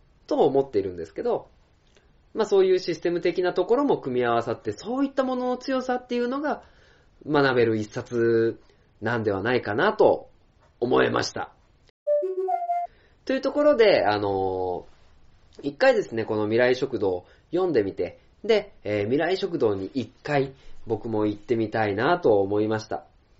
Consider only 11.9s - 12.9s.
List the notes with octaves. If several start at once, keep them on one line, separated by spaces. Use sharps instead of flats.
D5
F#4
F#4
F#5
F5
F5